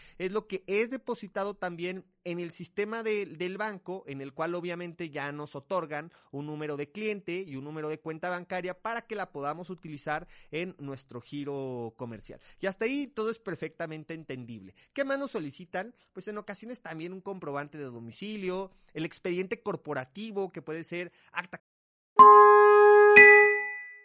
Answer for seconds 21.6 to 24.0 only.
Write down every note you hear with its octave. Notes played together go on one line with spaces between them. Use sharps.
G#4 C6
B6 D#7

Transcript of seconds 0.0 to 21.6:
es lo que es depositado también en el sistema del banco, en el cual obviamente ya nos otorgan un número de cliente y un número de cuenta bancaria para que la podamos utilizar en nuestro giro comercial. Y hasta ahí todo es perfectamente entendible. ¿Qué más nos solicitan? Pues en ocasiones también un comprobante de domicilio, el expediente corporativo, que puede ser acta